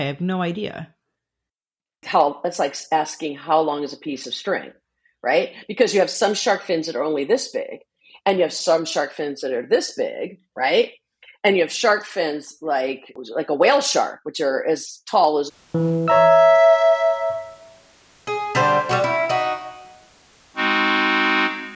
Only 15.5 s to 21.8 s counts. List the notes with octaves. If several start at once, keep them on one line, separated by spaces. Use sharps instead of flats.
E3
C#5 E5 A#5 E6
G#4
D3 G3 C5
G3 G#3 F#4
E4
D#4 F#4
G#3 C4 D#4 F#4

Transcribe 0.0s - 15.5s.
I have no idea. How, it's like asking how long is a piece of string, right? Because you have some shark fins that are only this big, and you have some shark fins that are this big, right? And you have shark fins like like a whale shark, which are as tall as